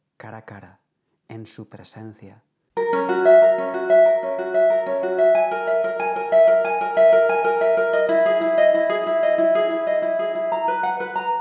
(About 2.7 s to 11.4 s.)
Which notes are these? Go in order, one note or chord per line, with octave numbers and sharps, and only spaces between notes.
A#4
C#4
F#4
E5
A#4
C#4
F#4
E5
A#4
C#4
F#4
E5
A#4
C#4
F#4
E5
G#5
A#4
E5
A#4
G#5
A#4
E5
A#4
G#5
A#4
E5
A#4
G#5
A#4
E5
A#4
D#5
E4
G#4
E4
D#5
E4
G#4
E4
D#5
E4
G#4
E4
D#5
E4
G#4
E4
A#5
B4
F#5
B4
A#5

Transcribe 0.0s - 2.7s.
cara a cara, en su presencia,